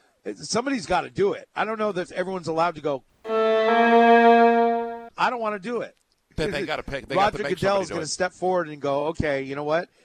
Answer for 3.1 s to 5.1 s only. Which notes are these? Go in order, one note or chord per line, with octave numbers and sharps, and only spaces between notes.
A3
A#3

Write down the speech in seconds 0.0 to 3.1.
somebody's got to do it. I don't know that everyone's allowed to go.